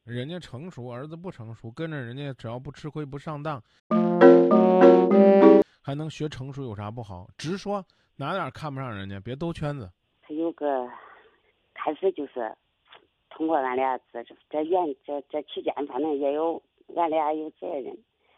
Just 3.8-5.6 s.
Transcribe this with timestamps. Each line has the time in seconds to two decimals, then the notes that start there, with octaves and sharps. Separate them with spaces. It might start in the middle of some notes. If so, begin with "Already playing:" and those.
3.91 F3 A3
4.21 C4 F4 A#4 C#5
4.51 F#3 A3
4.81 C4 F4 A#4 C#5
5.11 G3 G#3
5.41 C4 E4 G#4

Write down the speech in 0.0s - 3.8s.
人家成熟，儿子不成熟，跟着人家只要不吃亏不上当，